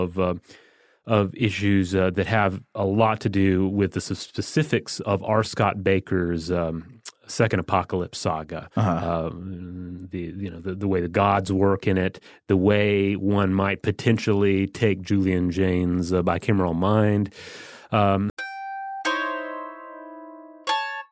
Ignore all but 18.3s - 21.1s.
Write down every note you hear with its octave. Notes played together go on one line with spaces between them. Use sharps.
G5
D#4 E4 C5 C#5
C#5 A5